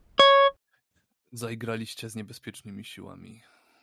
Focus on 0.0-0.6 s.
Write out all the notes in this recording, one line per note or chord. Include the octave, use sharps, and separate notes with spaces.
C#5